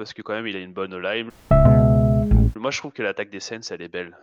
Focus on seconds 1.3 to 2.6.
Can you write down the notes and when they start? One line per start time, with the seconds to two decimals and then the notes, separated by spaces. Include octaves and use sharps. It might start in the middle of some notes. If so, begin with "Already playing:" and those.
1.51 D1 C#2 E5
1.65 B2 G#3
2.31 A1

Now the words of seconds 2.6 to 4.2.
Moi, je trouve que l'attaque des Saints, elle est belle.